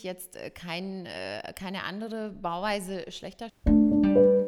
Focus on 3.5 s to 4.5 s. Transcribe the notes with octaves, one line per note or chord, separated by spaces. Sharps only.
A3 D4
D4
G3
B4